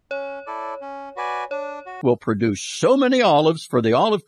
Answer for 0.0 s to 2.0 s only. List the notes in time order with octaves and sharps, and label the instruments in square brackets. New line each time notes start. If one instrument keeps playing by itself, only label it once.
[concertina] C#4 [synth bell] C#5
[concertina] E4 A4 D5
C#4
F#4 B4 D5 G#5
[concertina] D4 [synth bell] C#5
[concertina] F#4